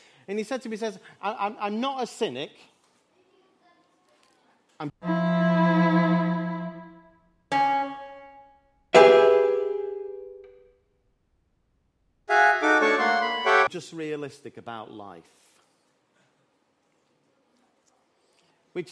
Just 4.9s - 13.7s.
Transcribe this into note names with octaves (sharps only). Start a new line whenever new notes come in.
F3 E4
C#4
G4 G#4 B4 E5
F#4 G#4 E5 F5 G#5
D#4 F#4 A4 D6
A3 D4 A4 C#5 A5 C#6
A#3 F#5 C6
B5
G4 A4 C#5 E5 F#5 G5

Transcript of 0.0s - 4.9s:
And he said to me, he says, I'm, I'm not a cynic, I'm